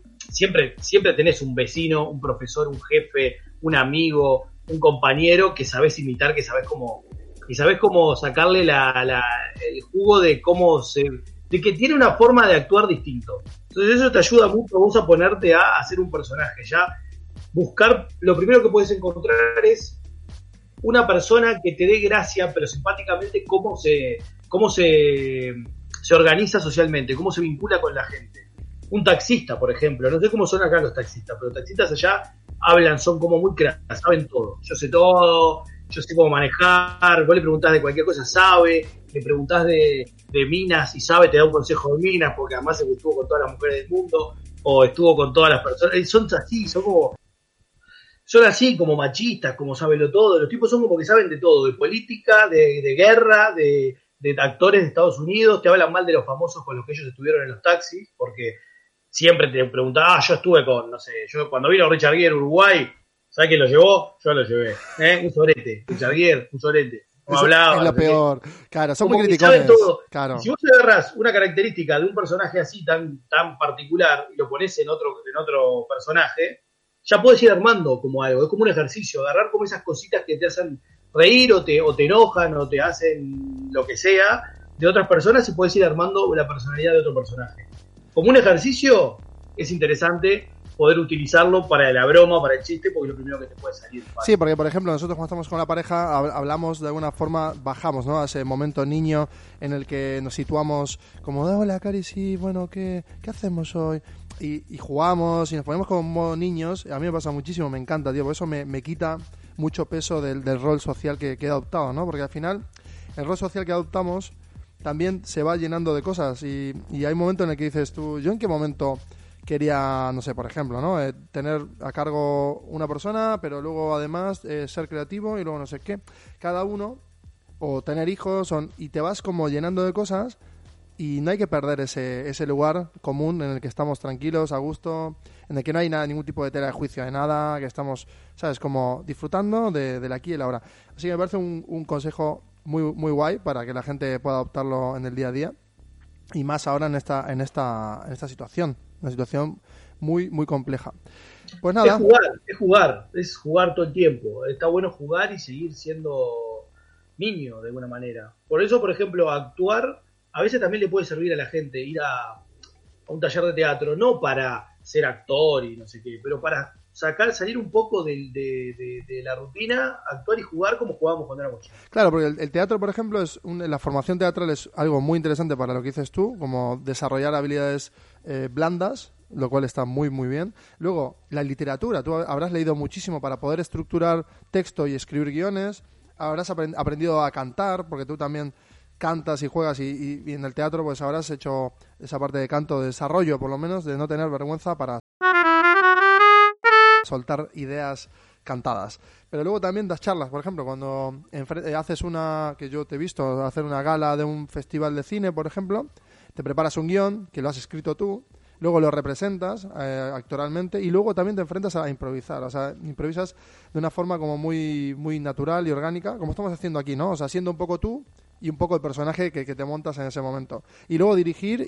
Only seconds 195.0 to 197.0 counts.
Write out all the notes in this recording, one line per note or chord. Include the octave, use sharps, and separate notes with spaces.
F#4
F4
E4
F4
G4
F#4
F#4
G4
G#4
A#4
A4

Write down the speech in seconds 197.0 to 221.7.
soltar ideas cantadas. Pero luego también das charlas, por ejemplo, cuando eh, haces una, que yo te he visto hacer una gala de un festival de cine, por ejemplo, te preparas un guion que lo has escrito tú, luego lo representas eh, actoralmente y luego también te enfrentas a improvisar, o sea, improvisas de una forma como muy, muy natural y orgánica, como estamos haciendo aquí, ¿no? O sea, siendo un poco tú y un poco el personaje que, que te montas en ese momento. Y luego dirigir